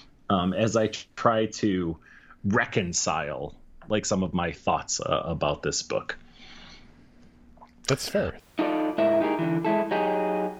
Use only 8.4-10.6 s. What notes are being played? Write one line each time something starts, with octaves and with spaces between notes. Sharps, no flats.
D#4 F4 A4 D5
G#2 E4 A#4 E5
D#4 G4 G#4 A#4
D3 E3
G#3 E4 A4
F#3 D#4 G4 G#4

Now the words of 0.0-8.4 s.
Um, as I try to reconcile like some of my thoughts uh, about this book. That's fair.